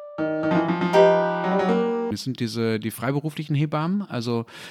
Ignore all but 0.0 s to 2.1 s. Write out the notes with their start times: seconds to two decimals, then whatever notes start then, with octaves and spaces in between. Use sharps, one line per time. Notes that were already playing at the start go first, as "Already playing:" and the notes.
Already playing: D5
0.18 D#3
0.43 D#3
0.51 F3
0.55 E3
0.68 F3
0.81 F3
0.93 D#4 G4 B4
1.44 F#3
1.51 G3
1.59 F#3
1.69 A#3